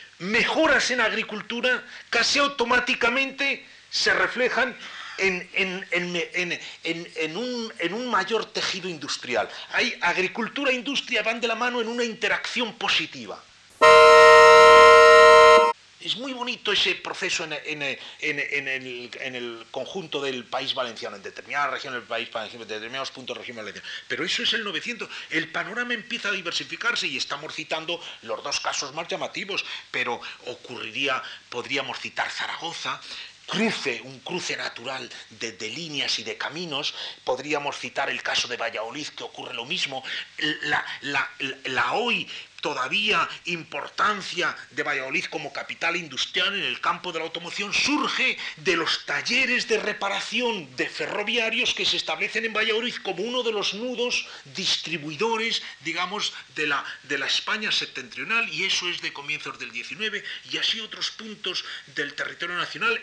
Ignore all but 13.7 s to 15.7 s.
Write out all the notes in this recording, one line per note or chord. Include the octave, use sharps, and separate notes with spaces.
A#4 D#5 A#5 C6 E6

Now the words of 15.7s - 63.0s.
Es muy bonito ese proceso en, el, conjunto del país valenciano, en determinadas regiones del país valenciano, en determinados puntos del régimen valenciano. Pero eso es el 900. El panorama empieza a diversificarse y estamos citando los dos casos más llamativos, pero ocurriría, podríamos citar Zaragoza, cruce, un cruce natural de, líneas y de caminos. Podríamos citar el caso de Valladolid, que ocurre lo mismo. La, hoy todavía importancia de Valladolid como capital industrial en el campo de la automoción surge de los talleres de reparación de ferroviarios que se establecen en Valladolid como uno de los nudos distribuidores, digamos, de la, de la España septentrional y eso es de comienzos del 19 y así otros puntos del territorio nacional.